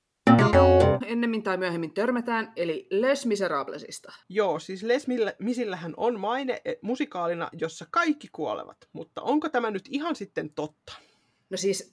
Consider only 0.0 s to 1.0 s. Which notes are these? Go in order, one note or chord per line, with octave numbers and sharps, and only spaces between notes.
A#2 C4
C3 G#3 F4
F2 C#4 F#4
G2 C3